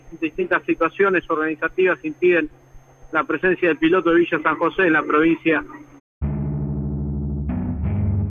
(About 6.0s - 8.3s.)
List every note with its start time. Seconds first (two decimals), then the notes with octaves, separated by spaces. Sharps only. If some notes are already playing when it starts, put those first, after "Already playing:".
6.22 D2 D3 G#3
7.49 F#1 D2 F#3 B3
7.83 D#1 D2 G2 G#3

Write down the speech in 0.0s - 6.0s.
Distintas situaciones organizativas impiden la presencia del piloto de Villa San José en la provincia